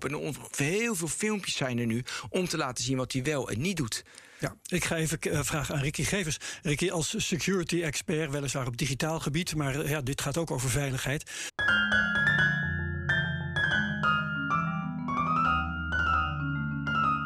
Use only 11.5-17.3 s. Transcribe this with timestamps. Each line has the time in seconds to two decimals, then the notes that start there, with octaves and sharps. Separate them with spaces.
11.59 G#6
11.68 G#3 F6 G6
11.84 G#3
11.92 F#6 G#6
11.99 F3
12.15 D3 G#6
12.27 F3 A6
12.38 F#6 G#6
12.47 F3
12.63 F2
12.79 F2
12.94 C#3
13.09 E3 G6 A6
13.25 F2
13.41 F2
13.56 D#3 G#6
13.64 G6
13.71 G#3 F#6 G#6
13.89 D#3
14.03 D#3 D#6 F6
14.19 D#3
14.35 C#4
14.50 E3 D6 E6
14.67 G3
14.82 B3
14.99 B3
15.08 C#6
15.14 E3 D6
15.27 B3 D#6
15.36 E6
15.45 D#2 D#6 F6
15.60 F3
15.77 D#2
15.92 D#2 F#6
15.99 F6
16.06 D#2 E6
16.13 D#6 F6
16.24 D3
16.40 C#4
16.55 A3
16.71 C#4
16.86 A3 F6
16.95 E6
17.02 C#4 D#6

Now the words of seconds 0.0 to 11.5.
En heel veel filmpjes zijn er nu om te laten zien wat hij wel en niet doet. Ja, ik ga even uh, vragen aan Ricky Gevers. Ricky, als security-expert, weliswaar op digitaal gebied, maar uh, ja, dit gaat ook over veiligheid.